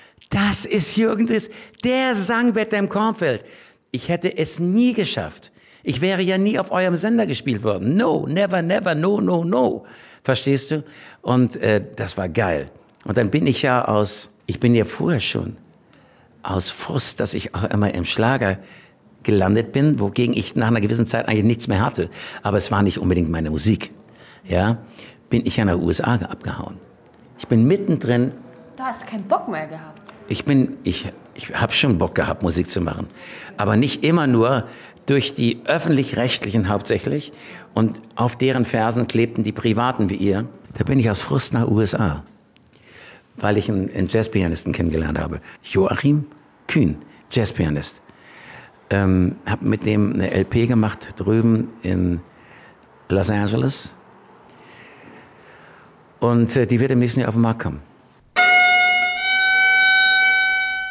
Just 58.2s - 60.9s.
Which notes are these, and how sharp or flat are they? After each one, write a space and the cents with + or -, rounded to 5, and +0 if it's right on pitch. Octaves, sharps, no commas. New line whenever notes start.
F#5 -40
F#5 +45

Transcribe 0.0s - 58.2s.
das ist Jürgen Driss, der sang Wetter im Kornfeld. Ich hätte es nie geschafft. Ich wäre ja nie auf eurem Sender gespielt worden. No, never, never, no, no, no. Verstehst du? Und äh, das war geil. Und dann bin ich ja aus ich bin ja vorher schon aus Frust, dass ich auch immer im Schlager gelandet bin, wogegen ich nach einer gewissen Zeit eigentlich nichts mehr hatte. Aber es war nicht unbedingt meine Musik. Ja, bin ich an der USA abgehauen. Ich bin mittendrin. Du hast keinen Bock mehr gehabt. Ich bin, ich, ich habe schon Bock gehabt, Musik zu machen. Aber nicht immer nur durch die öffentlich-rechtlichen hauptsächlich. Und auf deren Fersen klebten die Privaten wie ihr. Da bin ich aus Frust nach USA. Weil ich einen, einen Jazzpianisten kennengelernt habe. Joachim Kühn, Jazzpianist. Ähm, habe mit dem eine LP gemacht drüben in Los Angeles. Und äh, die wird im nächsten Jahr auf den Markt kommen.